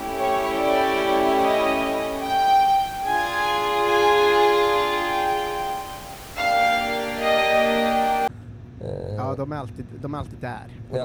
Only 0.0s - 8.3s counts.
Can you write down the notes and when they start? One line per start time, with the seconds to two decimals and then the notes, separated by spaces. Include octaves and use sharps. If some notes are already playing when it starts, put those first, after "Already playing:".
Already playing: A3 C#4 E4 G4
0.17 C#5
0.58 D5
1.41 D#5
2.23 G5
3.06 D4 F4 G#4 G#5
3.89 G#5
4.71 G5
6.36 A#3 D4 G4 F5
7.19 D#5